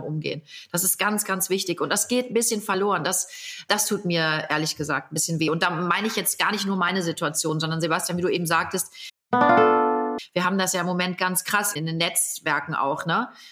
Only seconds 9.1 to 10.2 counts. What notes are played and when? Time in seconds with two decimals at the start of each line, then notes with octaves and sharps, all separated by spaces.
9.33 B3
9.41 D4
9.49 F4
9.57 A4